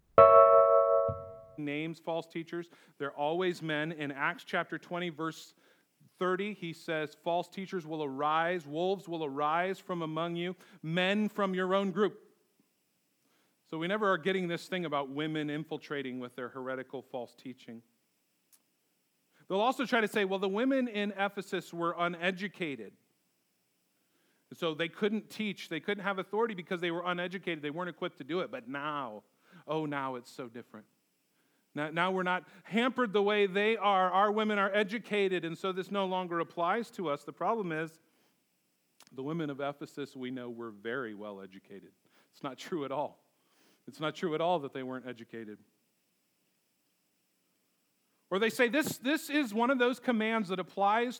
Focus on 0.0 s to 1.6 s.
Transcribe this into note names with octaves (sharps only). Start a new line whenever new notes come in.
A#4 C#5 E5 C#6 E6